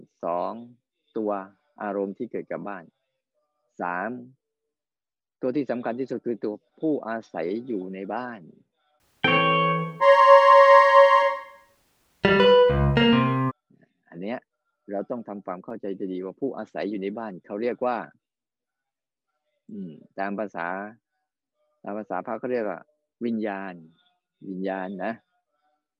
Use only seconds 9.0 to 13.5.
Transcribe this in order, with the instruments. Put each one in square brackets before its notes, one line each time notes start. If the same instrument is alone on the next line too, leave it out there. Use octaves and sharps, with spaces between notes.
[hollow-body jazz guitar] E3 C4 A4 [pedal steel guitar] C#5 G5
[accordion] C#5 A#5 C6
[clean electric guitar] G3
B4
C#2
A#3
C3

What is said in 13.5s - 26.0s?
อันเนี้ยเราต้องทำความเข้าใจดีว่าผู้อาศัยอยู่ในบ้าน เขาเรียกว่าอืม ตามภาษาตามภาษาพระเขาเรียกว่าวิญญาณวิญญาณนะ